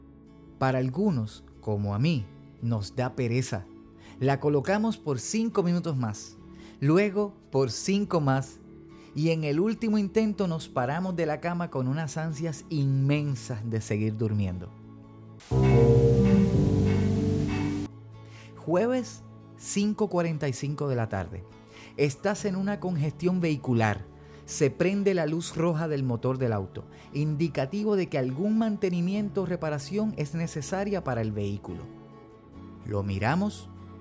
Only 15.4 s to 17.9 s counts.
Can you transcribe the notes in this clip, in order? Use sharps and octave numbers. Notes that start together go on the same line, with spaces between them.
C2
A#2
A#2
G3
F2
G1
G2
A3
G2
D3
D3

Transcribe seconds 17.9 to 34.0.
Jueves 5.45 de la tarde. Estás en una congestión vehicular. Se prende la luz roja del motor del auto, indicativo de que algún mantenimiento o reparación es necesaria para el vehículo. Lo miramos,